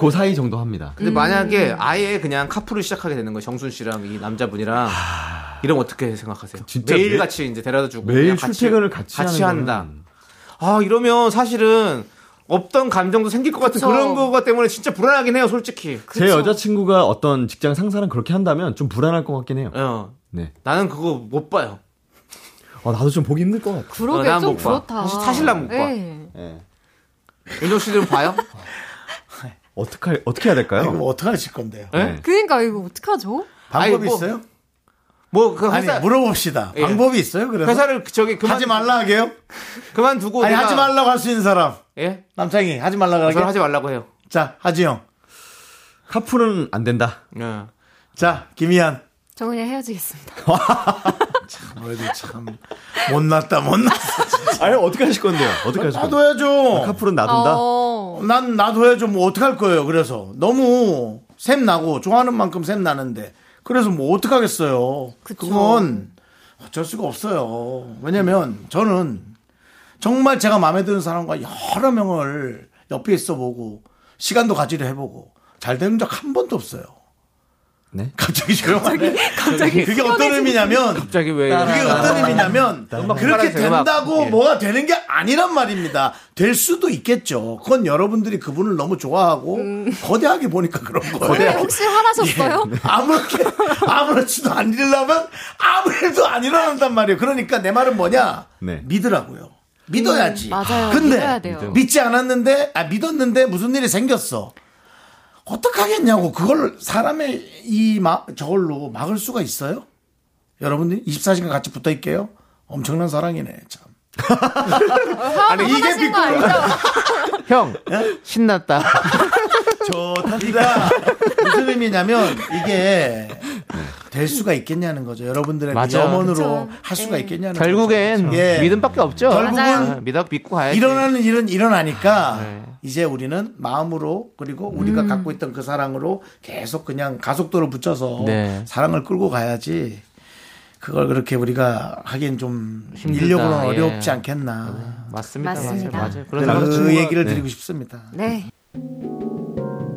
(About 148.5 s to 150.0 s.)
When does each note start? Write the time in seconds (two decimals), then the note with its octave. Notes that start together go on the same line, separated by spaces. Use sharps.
148.74 D#3 B3 C4
149.01 A#3 C4 D#4 F#4 G#4
149.20 A3 A#3 D4 G4 G#4
149.37 D#3 F3
149.57 C#3 G#3 F#4 A#4 C5 C#5
149.80 A#2 C#3 E3 D4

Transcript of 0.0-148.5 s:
그 사이 정도 합니다. 근데 만약에 아예 그냥 카풀을 시작하게 되는 거예요. 정순 씨랑 이 남자분이랑 이러면 어떻게 생각하세요? 진짜 매일 매- 같이 이제 데려다 주고 매일 같이- 출퇴근을 같이, 같이 하는 한다. 아 이러면 사실은 없던 감정도 생길 것 같은 그쵸. 그런 거가 때문에 진짜 불안하긴 해요, 솔직히. 제 여자친구가 어떤 직장 상사랑 그렇게 한다면 좀 불안할 것 같긴 해요. 어, 네. 나는 그거 못 봐요. 어, 나도 좀 보기 힘들 것 같아. 그러게 어, 좀 봐. 그렇다. 사실- 사실 난못 봐. 네. 예. 윤정 씨들은 봐요? 어떻게, 할- 어떻게 해야 될까요? 이거 어떻게 하실 건데요? 네? 그러니까 이거 어떡하죠? 방법이 아니, 뭐, 있어요? 뭐그 아니, 회사 물어봅시다. 예. 방법이 있어요? 그래서? 회사를 저기 그만 하지 말라 하게요? 그만두고 아니, 하지 말라고 할수 있는 사람. 예? 남창희, 하지 말라고 하게? 저는 하지 말라고 해요. 자, 하지영. 카풀은 안 된다. 예. 자, 김희안. 저 그냥 헤어지겠습니다. 너희들 참. 못났다, 못났어. 아니, 어떻게 하실 건데요? 어떻게 하실 건데요? 놔둬야죠. 카풀은 놔둔다? 어. 난 놔둬야죠. 뭐 어떡할 거예요. 그래서. 너무 샘 나고 좋아하는 만큼 샘 나는데. 그래서 뭐 어떡하겠어요. 그쵸. 그건 어쩔 수가 없어요. 왜냐면 저는 정말 제가 마음에 드는 사람과 여러 명을 옆에 있어 보고 시간도 가지려 해보고 잘 되는 적한 번도 없어요. 네. 갑자기 조용하네. 갑자기 그게 어떤 의미냐면 갑자기 왜 그게 어떤 의미냐면 그렇게. 된다고 예. 뭐가 되는 게 아니란 말입니다. 될 수도 있겠죠. 그건 여러분들이 그분을 너무 좋아하고 거대하게 보니까 그런 거예요. 혹시 화나셨어요? 아무렇게 아무렇지도 안 일어나면 아무 일도 안 일어난단 말이에요. 그러니까 내 말은 뭐냐? 네. 믿으라고요. 믿어야지. 음, 맞아요. 근데 믿어야 돼요. 믿지 않았는데 아 믿었는데 무슨 일이 생겼어. 어떡하겠냐고 그걸 사람의 이 마, 저걸로 막을 수가 있어요? 여러분들 24시간 같이 붙어 있게요. 엄청난 사랑이네 참. 아니 이게 빅 아니죠? 형 신났다. 그러니까 무슨 의미냐면 이게 될 수가 있겠냐는 거죠. 여러분들의 맞아. 염원으로 그쵸. 할 수가 예. 있겠냐는 결국엔 거죠. 예. 믿음밖에 없죠. 결국은 아, 믿어 믿고 가야지. 일어나는 일은 일어나니까 네. 이제 우리는 마음으로 그리고 우리가 갖고 있던 그 사랑으로 계속 그냥 가속도로 붙여서 네. 사랑을 끌고 가야지 그걸 그렇게 우리가 하긴 좀 힘들다. 인력으로는 예. 어렵지 않겠나. 맞습니다. 맞습니다. 맞아요. 맞아요. 그 얘기를 네. 드리고 싶습니다. 네.